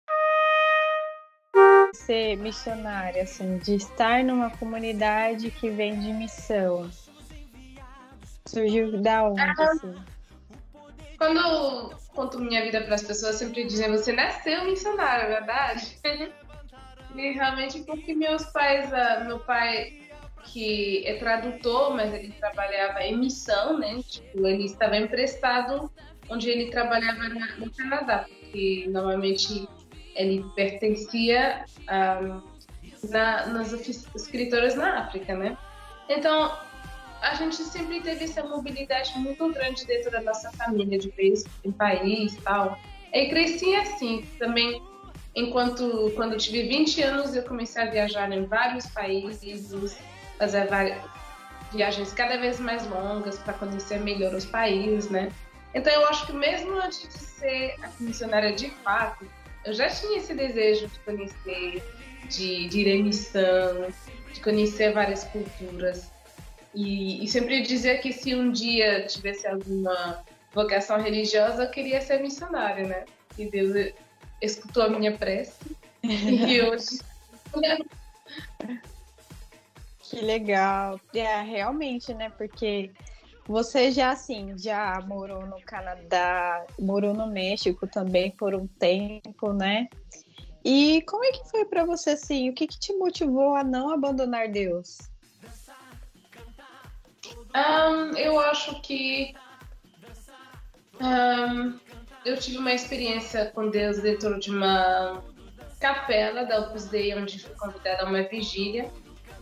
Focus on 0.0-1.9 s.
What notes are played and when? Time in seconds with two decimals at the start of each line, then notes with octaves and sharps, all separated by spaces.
0.11 D#5
1.55 G4 A#4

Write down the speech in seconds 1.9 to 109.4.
ser missionária, assim, de estar numa comunidade que vem de missão, surgiu da onde? Ah, assim? Quando eu conto minha vida para as pessoas, sempre dizem: você nasceu missionária, é verdade? e realmente porque meus pais, ah, meu pai que é tradutor, mas ele trabalhava em missão, né? Tipo, ele estava emprestado onde ele trabalhava no Canadá, porque normalmente ele pertencia um, na, nas escritoras na África, né? Então, a gente sempre teve essa mobilidade muito grande dentro da nossa família, de país em país tal. E cresci assim, também, enquanto, quando eu tive 20 anos, eu comecei a viajar em vários países, fazer viagens cada vez mais longas para conhecer melhor os países, né? Então, eu acho que mesmo antes de ser a missionária de fato, eu já tinha esse desejo de conhecer, de, de ir em missão, de conhecer várias culturas. E, e sempre dizia que se um dia tivesse alguma vocação religiosa, eu queria ser missionária, né? E Deus escutou a minha prece. e hoje. que legal. É, realmente, né? Porque você já assim, já morou no Canadá, morou no México também por um tempo, né? E como é que foi para você assim? O que, que te motivou a não abandonar Deus? Um, eu acho que um, eu tive uma experiência com Deus dentro de uma capela da Opus Dei, onde fui convidada a uma vigília.